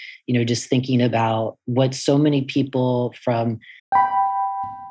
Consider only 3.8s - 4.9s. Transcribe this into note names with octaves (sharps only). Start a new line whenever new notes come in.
G5 B5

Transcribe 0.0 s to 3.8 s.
you know just thinking about what so many people from